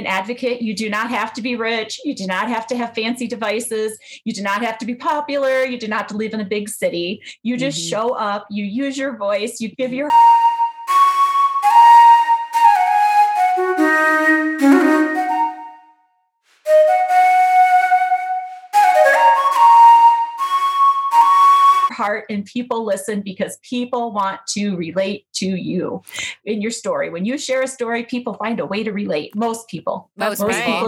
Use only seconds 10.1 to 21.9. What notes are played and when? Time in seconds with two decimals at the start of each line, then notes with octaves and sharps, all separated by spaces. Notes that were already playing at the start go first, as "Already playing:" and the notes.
Already playing: A#5
10.88 C#6
11.63 G#5
11.71 A#5
12.54 A#5
12.65 G#5
12.76 F#5
12.87 G#5
13.36 F#5
13.57 F#4
13.77 D#4
14.60 C#4
14.72 F#4
14.81 D#4
15.16 F#5
15.29 A#5
16.67 D#5
16.88 F#5
17.08 F#5
18.74 G#5
18.84 F#5
18.95 D#5
19.05 C#5
19.15 A#5
19.35 C#6
19.52 C#6
19.56 A#5
20.39 C#6
21.12 A#5
21.22 C#6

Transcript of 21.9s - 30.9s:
heart, and people listen because people want to relate to you in your story. When you share a story, people find a way to relate. Most people. Most, most people